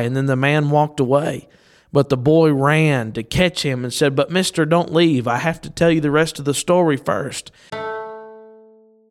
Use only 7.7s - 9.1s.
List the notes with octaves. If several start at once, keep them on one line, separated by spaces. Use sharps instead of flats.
A3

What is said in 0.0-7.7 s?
And then the man walked away. But the boy ran to catch him and said, But mister, don't leave. I have to tell you the rest of the story first.